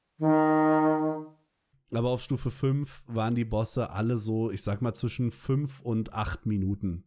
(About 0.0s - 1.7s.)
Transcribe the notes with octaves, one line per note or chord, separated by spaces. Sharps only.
D#3